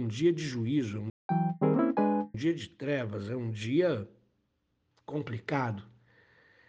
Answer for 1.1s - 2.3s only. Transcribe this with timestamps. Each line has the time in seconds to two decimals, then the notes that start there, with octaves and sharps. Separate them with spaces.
1.29 E3 F#3 G5
1.61 D#3 G3 C4 G#4 A#4
1.75 A#3 C4 C#4 E4
1.97 G#3 D4 B4 G#5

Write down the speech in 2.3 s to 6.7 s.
dia de trevas, é um dia complicado.